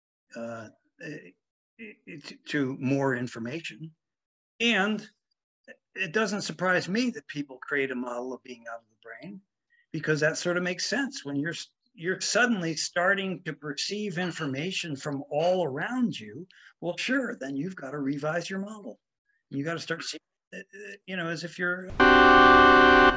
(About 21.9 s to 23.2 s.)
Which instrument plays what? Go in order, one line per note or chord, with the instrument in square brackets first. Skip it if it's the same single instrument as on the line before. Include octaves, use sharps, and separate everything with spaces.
[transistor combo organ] C4 D4 F#4 G4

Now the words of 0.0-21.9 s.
uh, to more information and it doesn't surprise me that people create a model of being out of the brain because that sort of makes sense when you're you're suddenly starting to perceive information from all around you, well, sure, then you've got to revise your model. You got to start seeing, you know, as if you're.